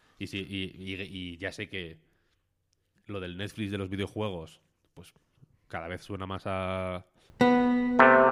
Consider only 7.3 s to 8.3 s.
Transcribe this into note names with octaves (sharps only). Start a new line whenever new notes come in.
B3
C3 A3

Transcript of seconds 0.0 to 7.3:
Y, si, y, ya sé que lo del Netflix de los videojuegos, pues cada vez suena más a,